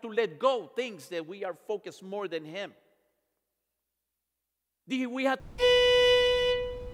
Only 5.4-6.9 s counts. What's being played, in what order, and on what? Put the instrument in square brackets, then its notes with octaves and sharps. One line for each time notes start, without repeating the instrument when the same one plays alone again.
[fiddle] B4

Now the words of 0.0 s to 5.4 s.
to let go things that we are focused more than Him. We have